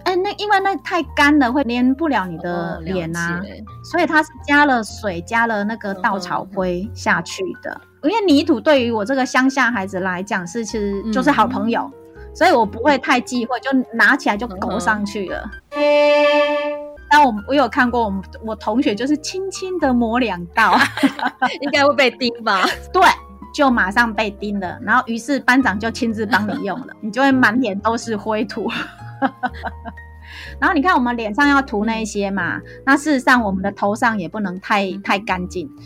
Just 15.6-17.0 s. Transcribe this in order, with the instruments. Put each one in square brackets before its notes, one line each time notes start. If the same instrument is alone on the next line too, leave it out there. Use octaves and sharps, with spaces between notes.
[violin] D4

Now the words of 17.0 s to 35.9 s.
哦、但我我有看过我们我同学就是轻轻的抹两道，应该会被叮吧？对。就马上被叮了，然后于是班长就亲自帮你用了， 你就会满脸都是灰土。然后你看我们脸上要涂那些嘛，那事实上我们的头上也不能太太干净，